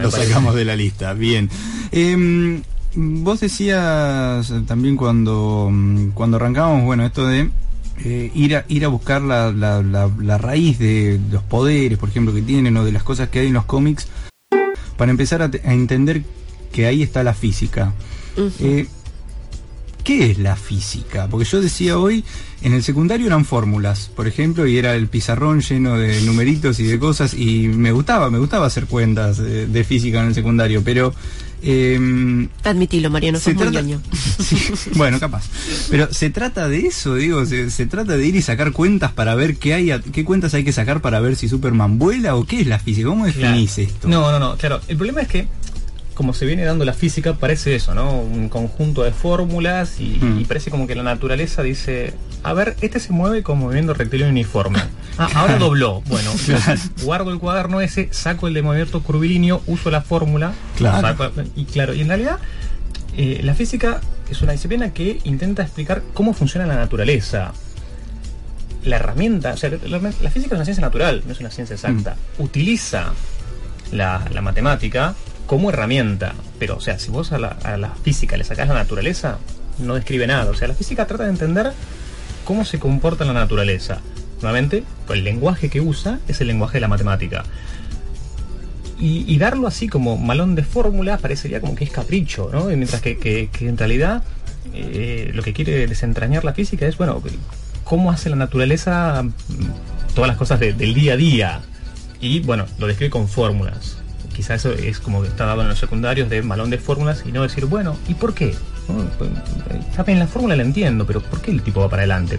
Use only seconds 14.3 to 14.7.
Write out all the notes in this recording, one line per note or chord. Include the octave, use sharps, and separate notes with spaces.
G4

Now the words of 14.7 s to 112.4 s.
para empezar a, te- a entender que ahí está la física. Eh, ¿Qué es la física? Porque yo decía hoy, en el secundario eran fórmulas, por ejemplo, y era el pizarrón lleno de numeritos y de cosas, y me gustaba, me gustaba hacer cuentas eh, de física en el secundario, pero... em, Admitilo, Mariano, se sos muy trata- ñoño. Sí, bueno, capaz. Pero se trata de eso, digo, se, se trata de ir y sacar cuentas para ver qué hay, a- qué cuentas hay que sacar para ver si Superman vuela o qué es la física. ¿Cómo definís Claro. esto? No, no, no, claro. El problema es que, como se viene dando la física, parece eso, ¿no? Un conjunto de fórmulas y, Mm. y parece como que la naturaleza dice, a ver, este se mueve como movimiento rectilíneo uniforme. Ah, ahora dobló. Bueno, guardo el cuaderno ese, saco el de movimiento curvilíneo, uso la fórmula. Claro. saco- y claro, y en realidad eh, la física es una disciplina que intenta explicar cómo funciona la naturaleza. La herramienta, o sea, la, la física es una ciencia natural, no es una ciencia exacta. Utiliza la, la matemática como herramienta. Pero, o sea, si vos a la, a la física le sacás la naturaleza, no describe nada. O sea, la física trata de entender cómo se comporta la naturaleza. Nuevamente, pues el lenguaje que usa es el lenguaje de la matemática. Y, darlo así como malón de fórmula parecería como que es capricho, ¿no? Mientras que, que- en realidad eh, lo que quiere desentrañar la física es, bueno, cómo hace la naturaleza mm, todas las cosas de- del día a día. Y bueno, lo describe con fórmulas. Quizás eso es como que está dado en los secundarios de malón de fórmulas y no decir, bueno, ¿y por qué? ¿No? Pues, la fórmula la entiendo, pero ¿por qué el tipo va para adelante?